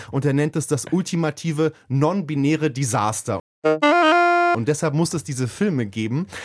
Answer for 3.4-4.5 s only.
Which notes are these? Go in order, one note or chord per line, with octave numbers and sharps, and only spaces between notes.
D#3
D4
F4
D#4
F4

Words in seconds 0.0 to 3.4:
Und er nennt es das ultimative non-binäre Desaster.